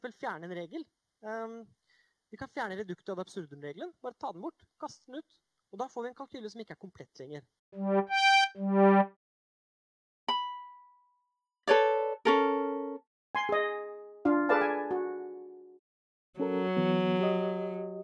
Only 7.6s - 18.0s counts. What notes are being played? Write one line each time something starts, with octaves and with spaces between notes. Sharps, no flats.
G3
G5
G3
B5
A4 B4 C#5 D5
C#4 A4 A#4
G#5 C6
G#4 D#5
D4 F4 F5
G#4 A4 B4 D5 F5 A5
G#5
F#4
F#3 C#4 A4 A#4
E3 B3
G4 D#5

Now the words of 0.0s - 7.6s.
fjerne en regel. Um, vi kan fjerne reduktet av absurdum-regelen. Bare ta den bort, kaste den ut. Og da får vi en kalkyle som ikke er komplett lenger.